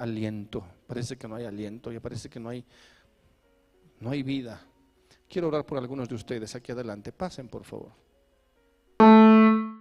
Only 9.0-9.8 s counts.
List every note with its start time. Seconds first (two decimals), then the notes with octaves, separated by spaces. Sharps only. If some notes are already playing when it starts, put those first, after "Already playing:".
Already playing: A3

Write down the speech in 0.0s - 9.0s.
aliento. Parece que no hay aliento. Ya parece que no hay, no hay vida. Quiero orar por algunos de ustedes aquí adelante. Pasen, por favor.